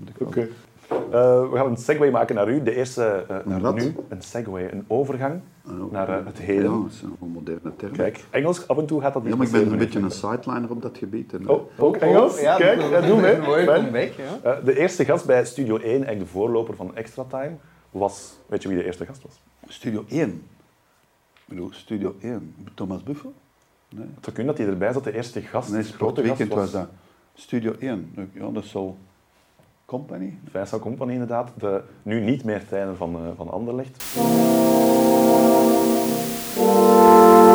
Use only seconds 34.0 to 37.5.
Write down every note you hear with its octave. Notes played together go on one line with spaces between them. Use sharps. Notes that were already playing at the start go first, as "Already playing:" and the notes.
C3 E3 A#3
G3 A#3 F4 A4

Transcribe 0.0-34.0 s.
Oké. Eh, we gaan een segue maken naar u. De eerste eh, naar wat? nu. Een segue, een overgang naar eh, het Ja, heden. dat is een moderne term. Kijk, Engels, af en toe gaat dat niet Ja, maar ik ben een beetje een sideliner op dat gebied. En, Oh, ook Engels? ja, Kijk, dat eh, doe mee. Een mooie Fijn. comeback, ja. Eh, de eerste gast bij Studio 1, eigenlijk de voorloper van Extra Time, was... Weet je wie de eerste gast was? Studio 1. Ik bedoel, Studio 1. Thomas Buffel? Nee, Het zou kunnen dat hij erbij zat, de eerste gast, nee de grote Weekend was dat. Studio 1. Ja, dat is al Company. Vincent Company inderdaad, de nu niet meer trainer van, eh, van Anderlecht.